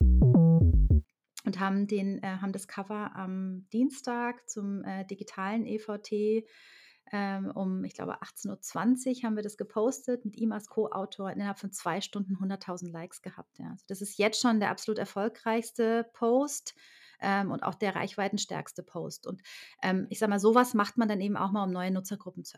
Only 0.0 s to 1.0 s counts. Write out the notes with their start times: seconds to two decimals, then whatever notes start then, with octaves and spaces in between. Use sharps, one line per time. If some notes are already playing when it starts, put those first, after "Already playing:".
0.01 B1
0.22 B2
0.34 E3
0.61 E2
0.73 G1
0.90 D2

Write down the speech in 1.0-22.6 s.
und haben, den, äh, haben das Cover am Dienstag zum äh, digitalen EVT ähm, um, ich glaube, 18.20 Uhr haben wir das gepostet mit ihm als Co-Autor innerhalb von zwei Stunden 100.000 Likes gehabt. Ja. Also das ist jetzt schon der absolut erfolgreichste Post ähm, und auch der reichweitenstärkste Post. Und ähm, ich sage mal, sowas macht man dann eben auch mal, um neue Nutzergruppen zu